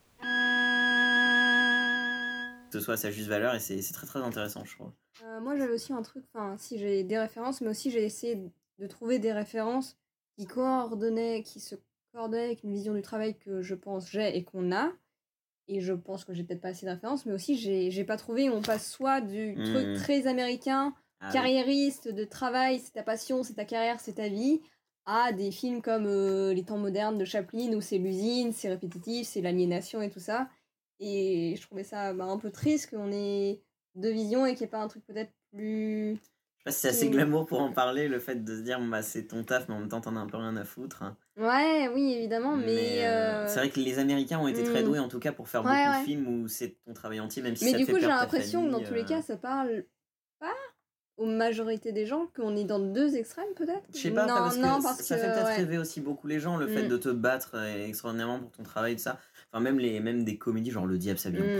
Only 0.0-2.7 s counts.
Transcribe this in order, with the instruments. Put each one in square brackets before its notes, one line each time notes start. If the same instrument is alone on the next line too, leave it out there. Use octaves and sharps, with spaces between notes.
[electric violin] B3 G#6